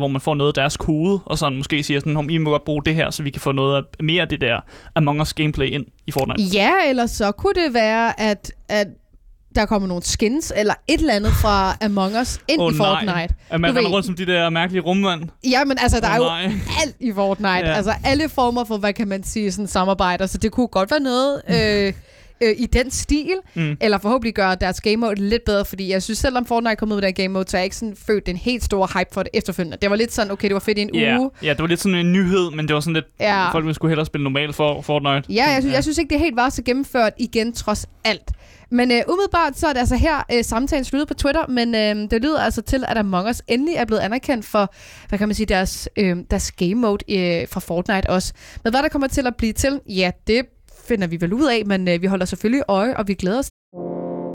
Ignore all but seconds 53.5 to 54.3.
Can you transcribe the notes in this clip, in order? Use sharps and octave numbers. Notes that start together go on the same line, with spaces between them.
D2 C3 F3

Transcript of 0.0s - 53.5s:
hvor man får noget af deres kode, og sådan måske siger sådan, om I må godt bruge det her, så vi kan få noget af, mere af det der Among Us gameplay ind i Fortnite? Ja, eller så kunne det være, at, at der kommer nogle skins eller et eller andet fra Among Us ind Åh, i nej. Fortnite. At man render rundt som de der mærkelige rummand? Ja, men altså, der Åh, er jo nej. alt i Fortnite. Ja. Altså alle former for, hvad kan man sige, sådan samarbejder. Så det kunne godt være noget øh, øh, i den stil. Mm. Eller forhåbentlig gøre deres game mode lidt bedre. Fordi jeg synes, selvom Fortnite kom ud med den game mode, så jeg ikke sådan følt den helt store hype for det efterfølgende. Det var lidt sådan, okay, det var fedt i en Ja, uge. ja, det var lidt sådan en nyhed, men det var sådan lidt, Ja. folk ville skulle hellere spille normalt for Fortnite. Ja, jeg synes, jeg synes ikke, det helt var så gennemført igen, trods alt. Men øh, umiddelbart så er det altså her øh, samtalen sluttet på Twitter, men øh, det lyder altså til, at Among Us endelig er blevet anerkendt for, hvad kan man sige, deres, øh, deres game mode øh, fra Fortnite også. Men hvad der kommer til at blive til, ja, det finder vi vel ud af, men øh, vi holder selvfølgelig øje, og vi glæder os